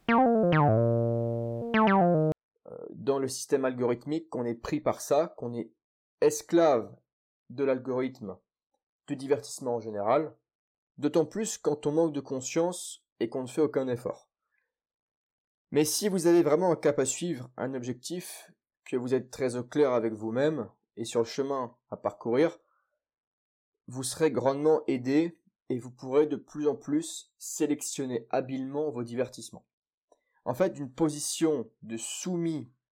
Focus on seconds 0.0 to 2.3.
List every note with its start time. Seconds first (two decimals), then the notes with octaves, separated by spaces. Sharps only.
0.08 A#3
0.18 C4
0.26 A#3
0.35 A3
0.43 F3
0.52 D#3
0.60 D3
0.68 A2
0.77 A#2
1.62 A#3
1.74 A3
1.87 G3
2.01 F3
2.14 D#3